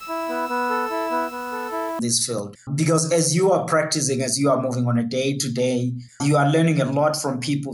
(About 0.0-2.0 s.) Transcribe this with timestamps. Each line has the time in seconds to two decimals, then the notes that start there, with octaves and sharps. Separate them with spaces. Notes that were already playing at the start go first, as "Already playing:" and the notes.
Already playing: E6
0.09 E4
0.29 B3
0.49 B3
0.70 A4
0.91 E4
1.11 B3
1.31 B3
1.52 A4
1.72 E4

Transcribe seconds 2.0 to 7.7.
this field. Because as you are practicing, as you are moving on a day to day, you are learning a lot from people.